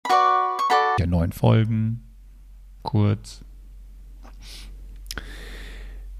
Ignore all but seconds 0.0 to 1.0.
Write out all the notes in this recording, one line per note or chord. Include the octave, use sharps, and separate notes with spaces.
B5
F#4 B4 D5 C#6
C#6
F#4 A4 D5 B5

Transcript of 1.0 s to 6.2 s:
ja neun Folgen, kurz.